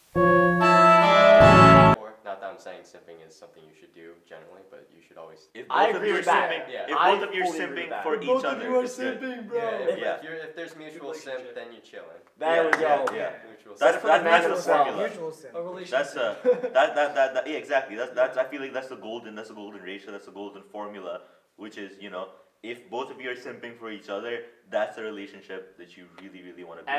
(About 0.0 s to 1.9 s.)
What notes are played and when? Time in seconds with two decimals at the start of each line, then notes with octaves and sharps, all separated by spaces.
0.16 F3 C#5
0.61 E4 A5
1.01 G#3 D5 E5
1.40 A1 C#3 F#3 C#4 E4 A5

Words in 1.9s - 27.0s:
for. Not that I'm saying simping is something you should do generally, but you should always. If I both of agree you are with that. simping, Yeah. if I both of you are fully agree with simping that. for Both each of other, you are simping, bro. Yeah, if, Yeah. If, you're, if there's mutual simp, then you're chilling. There we Yeah, go. yeah. Mutual That's- simp. for the that's the mutual formula. Mutual sin. A relationship. That's uh, that, that, that, that, yeah, exactly. That's, that's, I feel like that's the golden, that's the golden ratio, that's the golden formula, which is, you know, if both of you are simping for each other, that's the relationship that you really, really want to be in.